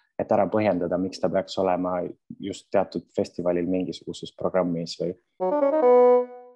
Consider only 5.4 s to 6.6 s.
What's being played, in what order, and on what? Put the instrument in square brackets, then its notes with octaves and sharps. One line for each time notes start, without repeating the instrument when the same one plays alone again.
[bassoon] F#3
D4
C#4
D#4
B3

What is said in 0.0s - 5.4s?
et ära põhjendada, miks ta peaks olema just teatud festivalil mingisuguses programmis või,